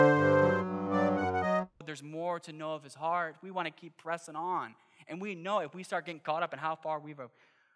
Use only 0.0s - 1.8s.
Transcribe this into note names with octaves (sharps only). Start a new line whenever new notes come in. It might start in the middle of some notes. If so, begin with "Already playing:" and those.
Already playing: D3 C5
G2
F#3
G2
F#3 D5
F#2 F#5
F#5
F#3 D#5